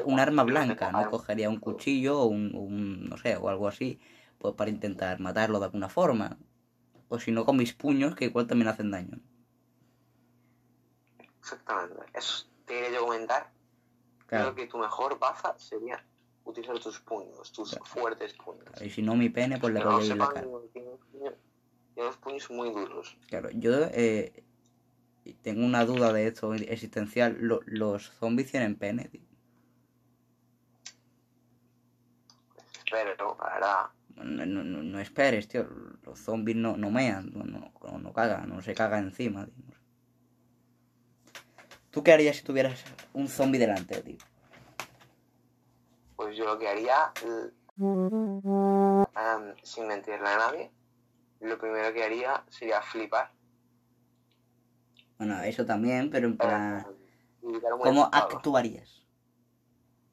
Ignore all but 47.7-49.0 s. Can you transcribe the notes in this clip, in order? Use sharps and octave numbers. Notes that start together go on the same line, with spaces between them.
G3
F#3
A3
G3
G3